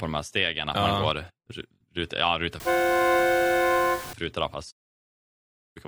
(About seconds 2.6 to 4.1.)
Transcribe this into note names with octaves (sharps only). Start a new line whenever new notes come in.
F4 C5 F#5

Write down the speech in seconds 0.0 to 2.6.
de här stegen, att Ja. man går ru- ruta, ja, ruta